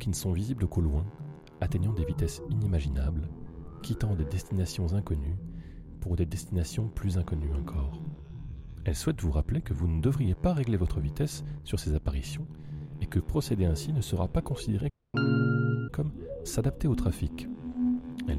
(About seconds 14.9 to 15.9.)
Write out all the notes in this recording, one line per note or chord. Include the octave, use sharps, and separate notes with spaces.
A#2 C#3 F6